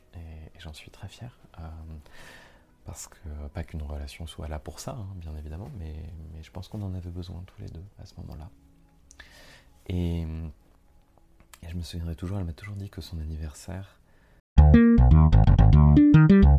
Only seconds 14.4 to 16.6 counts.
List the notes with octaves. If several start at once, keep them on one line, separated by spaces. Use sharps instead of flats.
D2
A#3
B1
D#2
G#1
F#1
G#1
D2
D4
D#3
G3
C#2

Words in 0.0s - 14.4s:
et, j'en suis très fier. Parce que pas qu'une relation soit là pour ça, hein, bien évidemment, mais, mais je pense qu'on en avait besoin tous les deux à ce moment-là. Et, je me souviendrai toujours, elle m'a toujours dit que son anniversaire